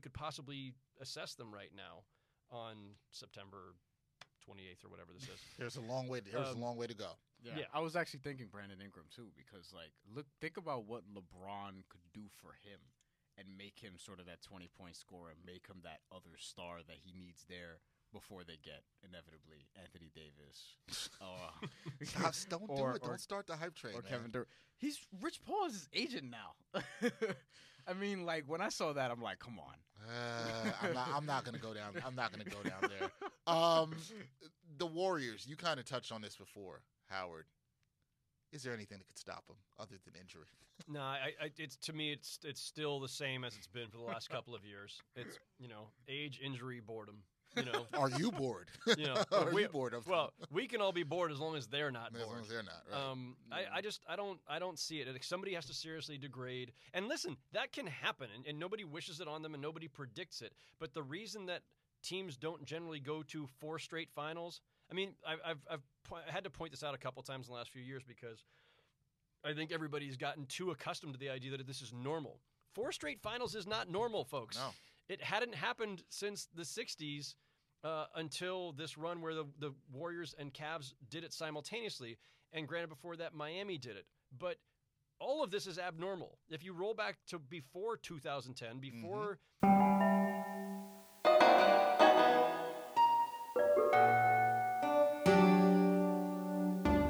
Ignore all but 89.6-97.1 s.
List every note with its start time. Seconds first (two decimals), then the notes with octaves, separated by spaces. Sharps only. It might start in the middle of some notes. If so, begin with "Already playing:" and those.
89.63 G3 G5 B5
89.80 F#5 G#5 B5
90.00 E5 B5
91.25 F4 F#4 D#5
91.40 A#3 C4 D4 E4 F#4
91.58 G3 G4 F#5
91.99 B3 D#4 F#4 E5 G#5
92.17 E3 B3
92.96 A#5
93.56 B4 D5
93.76 G4 A4 B4
93.93 A#2 F#5
94.82 D4
95.26 F#3 D4 G4
96.85 G1 D2 D4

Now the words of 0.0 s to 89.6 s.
could possibly assess them right now on September 28th or whatever this is. There's a long way. There's Um, a long way to go. Yeah. Yeah. I was actually thinking Brandon Ingram too because like look think about what LeBron could do for him and make him sort of that 20 point scorer, make him that other star that he needs there before they get inevitably Anthony Davis or Stop, don't or- do it. or- Don't start the hype train. or man. Kevin Durant. He's Rich Paul is his agent now. I mean, like when I saw that, I'm like, come on. Uh, I'm not. I'm not gonna go down. I'm not gonna go down there. Um, the Warriors. You kind of touched on this before, Howard. Is there anything that could stop them other than injury? No, I, I, it's to me, it's it's still the same as it's been for the last couple of years. It's you know, age, injury, boredom. You know, Are you bored? you know, Are we, you bored of well, we can all be bored as long as they're not as long bored. as they're not, right? Um, I, I just I don't I don't see it. Like, somebody has to seriously degrade. And listen, that can happen, and, and nobody wishes it on them, and nobody predicts it. But the reason that teams don't generally go to four straight finals, I mean, I, I've I've po- I had to point this out a couple times in the last few years because I think everybody's gotten too accustomed to the idea that this is normal. Four straight finals is not normal, folks. No. It hadn't happened since the '60s uh, until this run where the, the Warriors and Cavs did it simultaneously. And granted, before that, Miami did it. But all of this is abnormal. If you roll back to before 2010, before